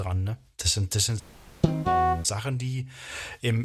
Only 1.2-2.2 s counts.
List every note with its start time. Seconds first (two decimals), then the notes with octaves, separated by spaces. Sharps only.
1.63 D#3 C4
1.86 E2 F#4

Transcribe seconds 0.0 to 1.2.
dran. Ne? Das, sind, das sind